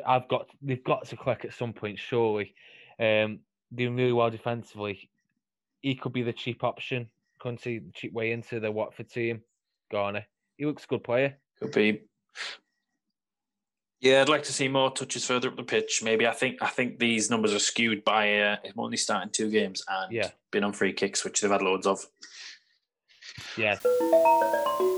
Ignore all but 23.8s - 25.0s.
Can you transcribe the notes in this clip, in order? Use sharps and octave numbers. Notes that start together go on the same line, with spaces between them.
B4
E4
E5
A#5
C#5
D5
C6
F#4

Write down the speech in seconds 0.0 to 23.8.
I've got they've got to click at some point. Surely, um, doing really well defensively. He could be the cheap option. Couldn't see cheap way into the Watford team. Garner. He looks a good player. Could be. Yeah, I'd like to see more touches further up the pitch. Maybe I think I think these numbers are skewed by uh, him only starting two games and Yeah. been on free kicks, which they've had loads of. Yeah.